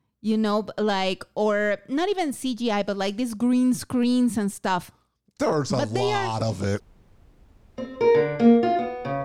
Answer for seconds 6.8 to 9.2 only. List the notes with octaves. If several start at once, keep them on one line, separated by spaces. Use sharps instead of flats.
C4
A#4
D3
A#3
F4
B3
C#3